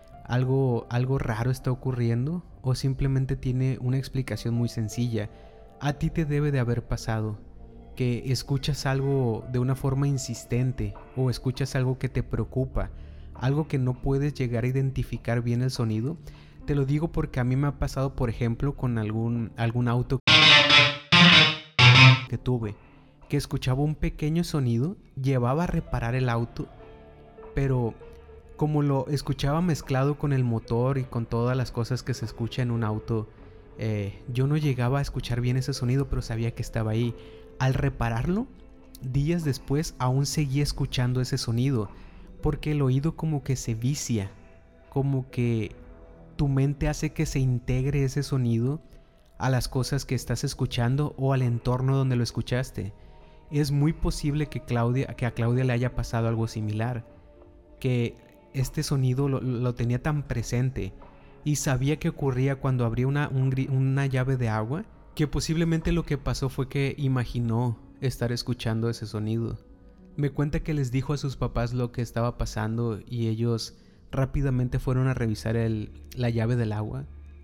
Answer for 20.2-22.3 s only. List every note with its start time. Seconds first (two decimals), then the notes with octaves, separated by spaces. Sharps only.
20.29 D#3
20.43 D#3
20.50 D3
20.70 D3
21.13 F3
21.33 D#3
21.79 B2
21.95 C3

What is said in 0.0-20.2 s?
algo algo raro está ocurriendo o simplemente tiene una explicación muy sencilla a ti te debe de haber pasado que escuchas algo de una forma insistente o escuchas algo que te preocupa, algo que no puedes llegar a identificar bien el sonido. Te lo digo porque a mí me ha pasado, por ejemplo, con algún, algún auto